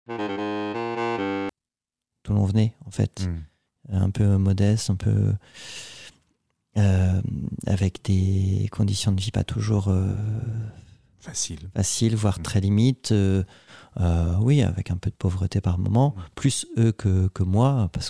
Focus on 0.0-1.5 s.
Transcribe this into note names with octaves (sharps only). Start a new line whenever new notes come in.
A#2
G#2
G2
G#2
A#2
A#2
G2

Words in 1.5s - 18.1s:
d'où l'on venait en fait, hmm. un peu modeste, un peu avec des conditions de vie pas toujours facile, facile, voire hmm. très limite. Euh, oui, avec un peu de pauvreté par moment, plus eux que, que moi, parce